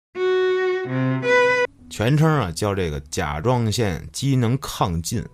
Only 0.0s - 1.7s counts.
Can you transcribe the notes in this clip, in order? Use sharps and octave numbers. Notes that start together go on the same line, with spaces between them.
F#4
C3
B4